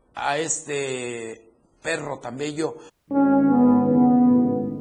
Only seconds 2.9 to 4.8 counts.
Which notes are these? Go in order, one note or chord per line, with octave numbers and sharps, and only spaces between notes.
G#1 G#2 D#3 C#4
G#1 G#2 D#3 B3
F#1 E2 C#3 B3
A1 G#2 D#3